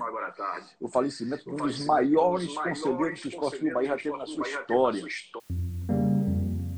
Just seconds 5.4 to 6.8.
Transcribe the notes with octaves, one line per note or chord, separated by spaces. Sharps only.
F2
C#3 G3 A#3
F2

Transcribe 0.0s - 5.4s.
Agora tarde. O falecimento de um dos maiores conselheiros que o Esporte Clube Bahia já teve na sua história.